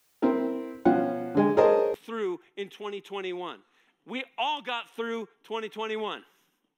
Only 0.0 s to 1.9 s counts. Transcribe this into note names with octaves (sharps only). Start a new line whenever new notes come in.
C4 E4 A#4
B2 F3 C#4 F4 F#5
D3 G#3 G#5
G#4 A#4 C5 C#5 D#5 A5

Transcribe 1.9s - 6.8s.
through in 2021? We all got through 2021.